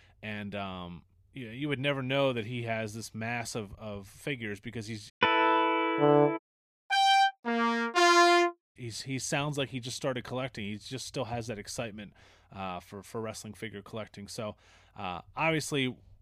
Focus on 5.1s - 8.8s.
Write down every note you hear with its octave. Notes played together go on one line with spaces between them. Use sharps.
E4 A4 B4
D3
G5
A#3
F4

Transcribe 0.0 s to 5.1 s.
and um, you, you would never know that he has this mass of, of figures because he's